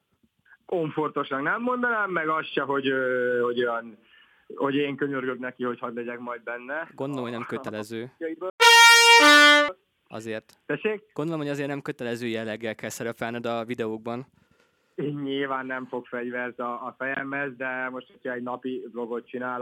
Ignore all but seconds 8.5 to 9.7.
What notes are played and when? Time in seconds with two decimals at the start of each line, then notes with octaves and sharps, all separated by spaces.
8.61 A#4
9.20 D4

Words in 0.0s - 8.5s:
komfortosan nem mondanám, meg azt se, hogy, hogy olyan hogy én könyörgök neki, hogy hadd legyek majd benne. Gondolom, hogy nem kötelező